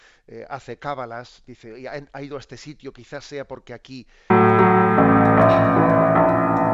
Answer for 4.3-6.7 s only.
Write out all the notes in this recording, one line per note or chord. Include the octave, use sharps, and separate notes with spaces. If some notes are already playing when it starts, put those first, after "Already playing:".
Already playing: A2 F#3
F#3
A1
A#1
E3
A#1